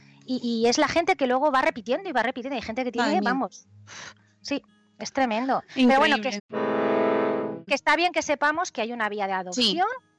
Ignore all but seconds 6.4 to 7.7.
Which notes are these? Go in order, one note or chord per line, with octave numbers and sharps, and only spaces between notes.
A2 C3 E3 G#3 A3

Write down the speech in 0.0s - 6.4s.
y, y es la gente que luego va repitiendo y va repitiendo. Hay gente que tiene, vamos, sí, es tremendo. Pero bueno, que, Increíble.